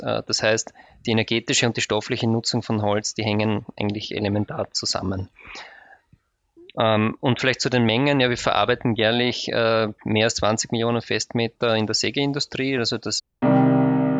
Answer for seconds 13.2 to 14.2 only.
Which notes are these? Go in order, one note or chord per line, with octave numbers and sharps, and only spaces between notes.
C2 C3 D#3 G3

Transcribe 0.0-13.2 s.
Äh, das heißt, die energetische und die stoffliche Nutzung von Holz, die hängen eigentlich elementar zusammen. Ähm, und vielleicht zu den Mengen, ja, wir verarbeiten jährlich äh, mehr als 20 Millionen Festmeter in der Sägeindustrie, also das